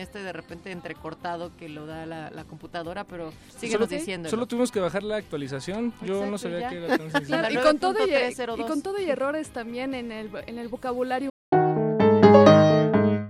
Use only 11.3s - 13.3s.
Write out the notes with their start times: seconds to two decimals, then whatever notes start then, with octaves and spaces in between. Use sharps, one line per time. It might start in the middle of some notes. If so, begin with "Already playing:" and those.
11.52 D#3 F#4
11.76 A3
12.00 G#2 A4
12.23 G#2 G#4
12.34 C#5
12.46 D#3 D#5
12.70 A3
12.94 G#2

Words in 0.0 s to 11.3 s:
este de repente entrecortado que lo da la, la computadora, pero síguenos diciendo. Solo tuvimos que bajar la actualización. Yo no sabía ya. que era tan. Claro, y La con, todo y, 9.302. y con todo y errores también en el, en el vocabulario